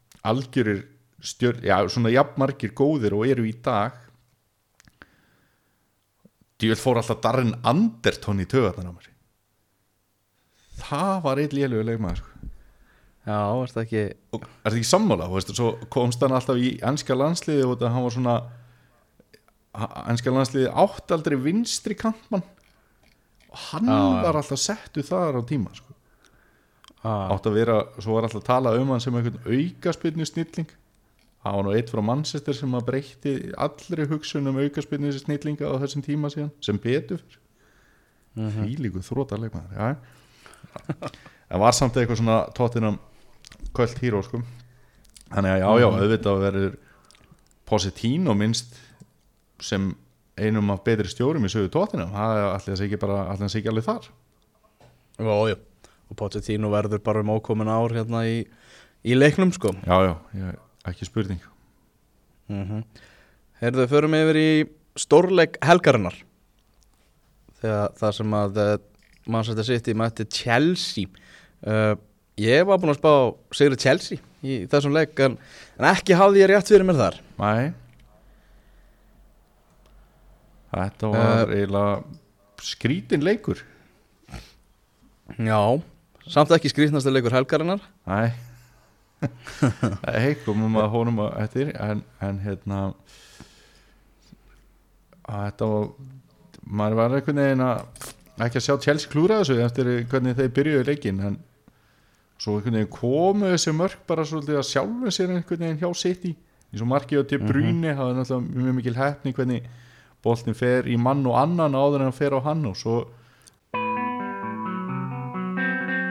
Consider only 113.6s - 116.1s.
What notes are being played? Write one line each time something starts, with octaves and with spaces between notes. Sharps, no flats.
A2 B4
B3
G3
A2
F#3
C3
B3
F#3
B3 C4
F#3
C4